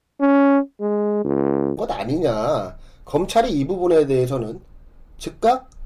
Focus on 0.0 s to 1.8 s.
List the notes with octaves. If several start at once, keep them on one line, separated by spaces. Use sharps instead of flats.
C#4
G#3
C#2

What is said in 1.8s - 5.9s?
것 아니냐. 검찰이 이 부분에 대해서는 즉각